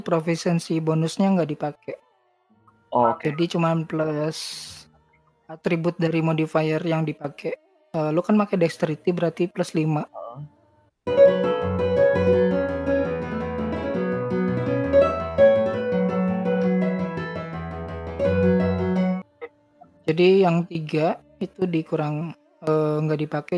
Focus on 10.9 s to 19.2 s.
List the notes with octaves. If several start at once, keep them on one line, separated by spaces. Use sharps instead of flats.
C#3 B4
C#5
F#3 B4
C#3 A4
F#2
F#2 B4
C#3 C#5
F#2 B4
F#4
F#3 A4
E2 C#4
E2 C#4
E3 C#4
E2 B3
E3 B3
A3
E2 B3
C#3 A3
C#3 E4
C#4
F#3 B3
B2
F#3 B3
B2
E4
B2 C#4
E2
C#5
E2 E5
E2
A2 C#5
A2
A4
A2 B4
F#3
F#3 A4
A2
F#3 B4
F#3
E3 E5
E3 E4
E3 A4
E3 E5
E2
E2
E2
E3
C#5
F#2 B4
F#3
F#2 E5
F#3
F#3 F#5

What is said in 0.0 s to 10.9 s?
proficiency bonusnya nggak dipakai. Oh, Oke. Jadi cuma plus atribut dari modifier yang dipakai. Eh, lu kan pakai dexterity berarti plus 5.